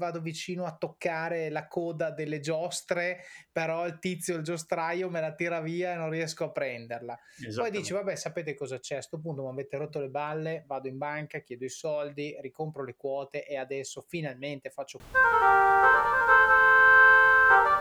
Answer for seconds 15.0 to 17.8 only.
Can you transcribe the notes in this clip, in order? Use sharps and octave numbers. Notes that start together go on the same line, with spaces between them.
C5
A#4
A4
G4 A#4
A4 C5
A#4 D5
D5
C5
A#4
A4 C5
A4 C5
G4 A#4
D5